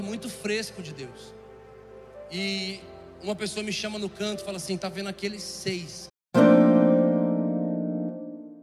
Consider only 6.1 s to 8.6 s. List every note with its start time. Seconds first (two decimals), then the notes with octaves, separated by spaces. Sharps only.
6.34 F3 A3 A#3 C4 D4 D#4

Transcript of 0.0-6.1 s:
muito fresco de Deus. E uma pessoa me chama no canto e fala assim: tá vendo aqueles seis